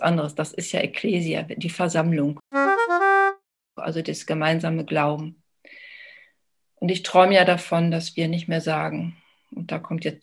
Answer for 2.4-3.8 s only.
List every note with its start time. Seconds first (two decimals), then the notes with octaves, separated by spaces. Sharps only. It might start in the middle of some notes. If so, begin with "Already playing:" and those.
2.54 C#4
2.65 G4
2.77 A#4
2.88 F4
3.00 G4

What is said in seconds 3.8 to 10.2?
also das gemeinsame Glauben. Und ich träume ja davon, dass wir nicht mehr sagen, und da kommt jetzt